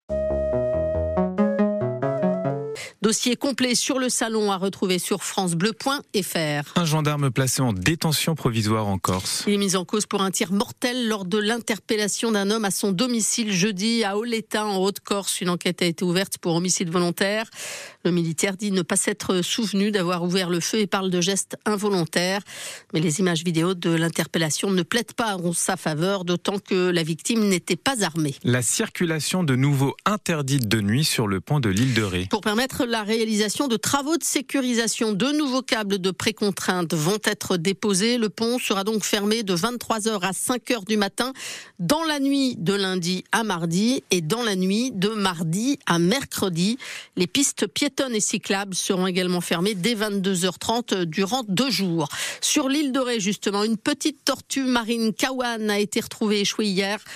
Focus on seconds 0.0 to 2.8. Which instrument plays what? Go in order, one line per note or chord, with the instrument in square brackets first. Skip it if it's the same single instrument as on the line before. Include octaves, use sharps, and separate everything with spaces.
[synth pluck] C#2 [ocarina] D#5
[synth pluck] C#2
B2
E2
E2
F#3
[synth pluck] G#3 [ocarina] C#5
[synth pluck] G#3 [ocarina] D#5
[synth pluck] B2 [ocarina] E5
[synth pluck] C#3 [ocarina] E5
[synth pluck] F#3 [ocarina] D#5
[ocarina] E5
[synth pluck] C#3
[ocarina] A4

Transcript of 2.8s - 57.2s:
Dossier complet sur le salon à retrouver sur francebleu.fr. Un gendarme placé en détention provisoire en Corse. Il est mis en cause pour un tir mortel lors de l'interpellation d'un homme à son domicile jeudi à Oleta en Haute-Corse. Une enquête a été ouverte pour homicide volontaire. Le militaire dit ne pas s'être souvenu d'avoir ouvert le feu et parle de gestes involontaires. Mais les images vidéo de l'interpellation ne plaident pas en sa faveur, d'autant que la victime n'était pas armée. La circulation de nouveau interdite de nuit sur le pont de l'île de Ré. Pour permettre la réalisation de travaux de sécurisation, de nouveaux câbles de précontrainte vont être déposés. Le pont sera donc fermé de 23h à 5h du matin dans la nuit de lundi à mardi et dans la nuit de mardi à mercredi. Les pistes piétonnes et cyclables seront également fermées dès 22h30 durant deux jours. Sur l'île de Ré, justement, une petite tortue marine kawan a été retrouvée échouée hier